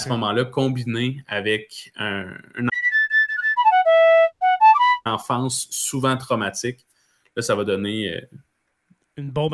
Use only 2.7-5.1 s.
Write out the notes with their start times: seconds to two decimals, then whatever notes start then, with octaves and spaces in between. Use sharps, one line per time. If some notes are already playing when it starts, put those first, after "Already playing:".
2.72 B6
2.82 B6
2.91 A6
3.10 A6
3.29 A6
3.37 F#6
3.42 A6
3.57 B5
3.64 A5
3.71 F#5
3.85 E5
4.41 F#5
4.60 A5
4.74 D6
4.79 B5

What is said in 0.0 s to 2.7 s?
ce Ok. moment-là, combiné avec un- une